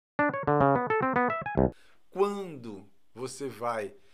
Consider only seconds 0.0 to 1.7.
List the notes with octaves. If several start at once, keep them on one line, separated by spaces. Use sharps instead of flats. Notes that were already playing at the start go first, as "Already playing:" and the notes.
D4
C#5
D3
C#3
B3
A4
C4
B3
E5
G#5
C2